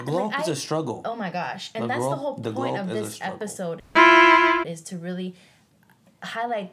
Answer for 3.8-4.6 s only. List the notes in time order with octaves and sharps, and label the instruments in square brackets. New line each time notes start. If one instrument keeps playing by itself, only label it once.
[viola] E4 F4